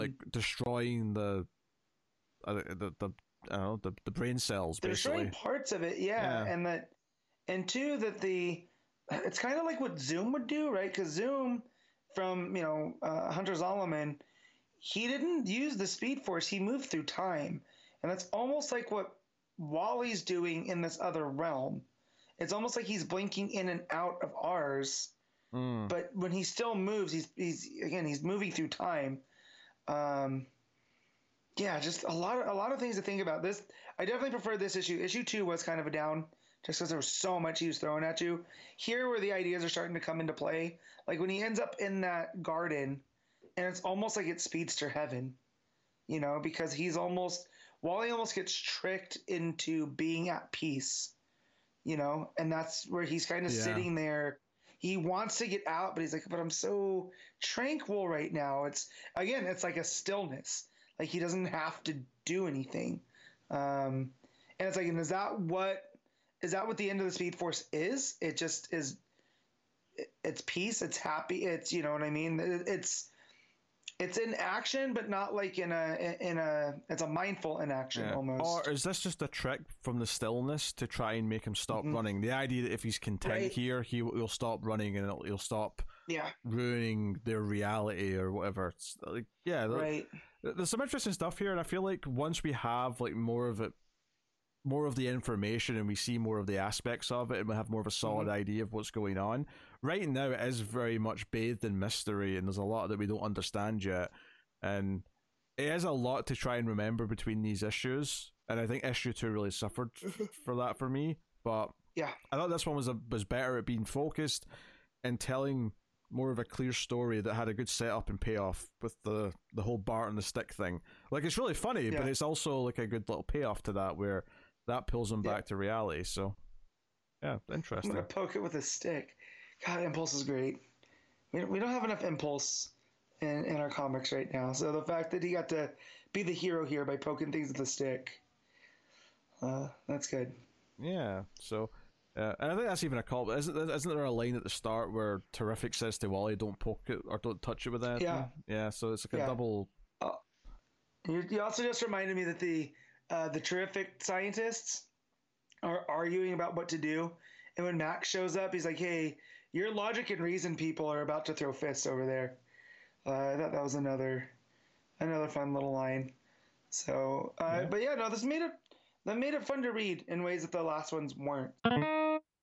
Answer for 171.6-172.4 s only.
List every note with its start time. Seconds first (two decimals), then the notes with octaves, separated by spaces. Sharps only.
171.65 A#3
171.71 B3
171.76 D3
171.82 D#4